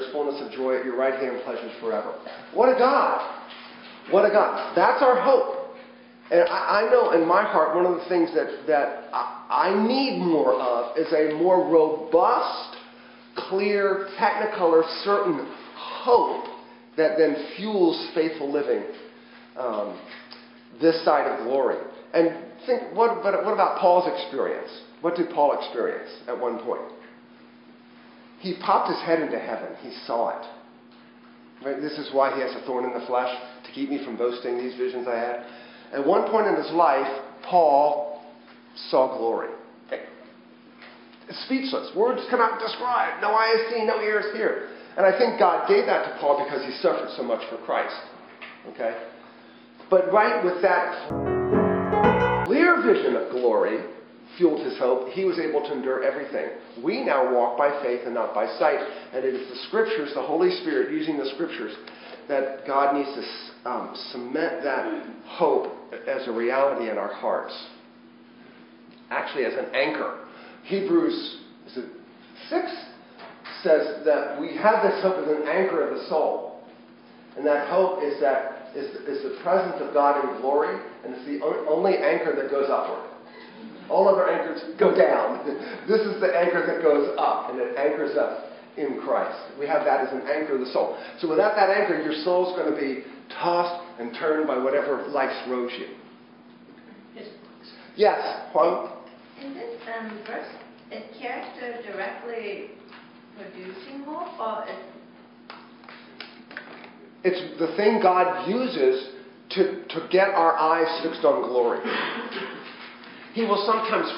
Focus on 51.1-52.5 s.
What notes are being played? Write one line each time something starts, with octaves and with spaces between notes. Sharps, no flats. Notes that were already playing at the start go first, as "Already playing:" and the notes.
Already playing: E1 E2 C#3
F#4
G#1 F#2 C#3 G#3
G#4
B1 B2 F#3 B4
B4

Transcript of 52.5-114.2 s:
clear vision of glory, fueled his hope, he was able to endure everything. We now walk by faith and not by sight. And it is the scriptures, the Holy Spirit using the scriptures, that God needs to um, cement that hope as a reality in our hearts. Actually, as an anchor. Hebrews is it 6 says that we have this hope as an anchor of the soul. And that hope is that is, is the presence of God in glory, and it's the only anchor that goes upward. All other anchors go down. This is the anchor that goes up, and it anchors us in Christ. We have that as an anchor of the soul. So without that anchor, your soul's going to be tossed and turned by whatever life throws you. Yes, Juan? In this um, verse, is character directly producing hope, or is It's the thing God uses to, to get our eyes fixed on glory. He will sometimes